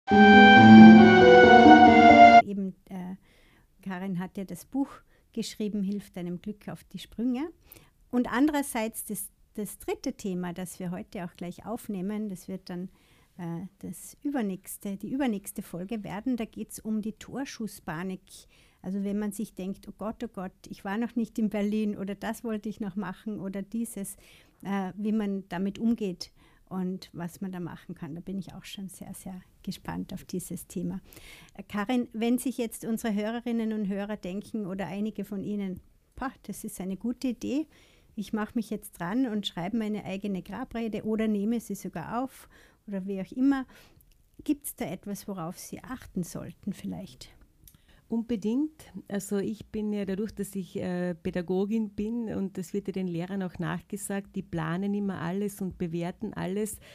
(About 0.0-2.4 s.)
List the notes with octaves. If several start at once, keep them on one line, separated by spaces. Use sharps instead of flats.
G#3 G5
B3
A2
F3
F#4 F#5
B4
A#3
D#4
A#3 F5
D4